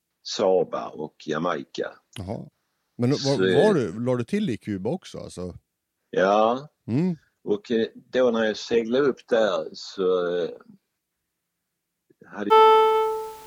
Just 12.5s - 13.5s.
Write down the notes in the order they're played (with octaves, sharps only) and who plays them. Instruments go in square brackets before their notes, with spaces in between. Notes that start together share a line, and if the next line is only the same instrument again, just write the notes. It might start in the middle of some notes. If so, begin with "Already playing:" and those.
Already playing: [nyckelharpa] A4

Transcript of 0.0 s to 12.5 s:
Saba och Jamaica. Jaha. Men Så- var, var du, la du till i Kuba också? Alltså? Ja, Mm. Och då när jag seglade upp där så hade